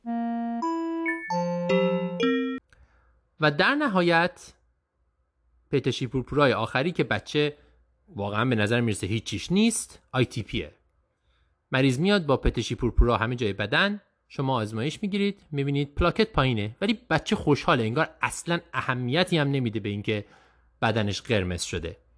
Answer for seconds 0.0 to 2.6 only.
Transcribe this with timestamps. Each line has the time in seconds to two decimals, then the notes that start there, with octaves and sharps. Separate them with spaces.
0.06 A#3
0.62 E4 B5
1.06 A6 C#7
1.30 F3 A5
1.69 F#3 G4 C5
2.20 C4 A#4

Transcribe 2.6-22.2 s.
و در نهایت پتشی پورپورای آخری که بچه واقعا به نظر می‌رسه هیچیش نیست پیه. مریض میاد با پتشی پورپورا همه جای بدن شما آزمایش می‌گیرید می‌بینید پلاکت پایینه ولی بچه خوشحاله انگار اصلا اهمیتی هم نمیده به اینکه بدنش قرمز شده.